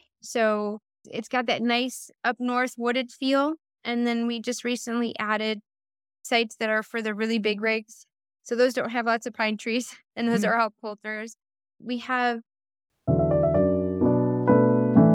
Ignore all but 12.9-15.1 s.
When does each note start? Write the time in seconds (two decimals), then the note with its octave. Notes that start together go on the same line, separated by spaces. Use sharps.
13.07 E2 D3 F#3 D4 E5
13.19 E5
13.31 D5
13.43 E5
13.54 F#2 F#3 D4 D5
14.01 B2 F#3 B3 D4
14.47 B2 A3 D4 B4
14.95 A2 E3 A3 D4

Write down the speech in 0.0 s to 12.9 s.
So it's got that nice up north wooded feel. And then we just recently added sites that are for the really big rigs. So those don't have lots of pine trees, and those mm-hmm. are all coulters. We have